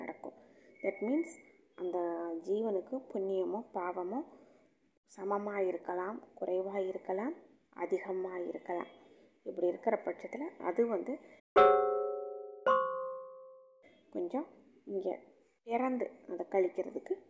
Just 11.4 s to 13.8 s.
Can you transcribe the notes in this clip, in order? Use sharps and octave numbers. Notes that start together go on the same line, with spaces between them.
G4 G#4 C5 C#5 F#5 E6
C5 C6 C#6 D#6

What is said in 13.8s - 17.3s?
கொஞ்சம் இங்கே பிறந்து அதை கழிக்கிறதுக்கு